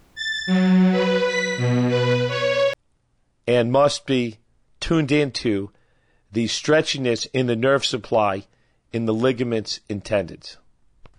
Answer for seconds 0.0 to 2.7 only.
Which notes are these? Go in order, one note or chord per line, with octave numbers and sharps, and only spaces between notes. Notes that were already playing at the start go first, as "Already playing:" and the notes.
A6
F#3
B4
B6
B2
B4
C#5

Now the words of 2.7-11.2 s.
and must be tuned into the stretchiness in the nerve supply in the ligaments and tendons.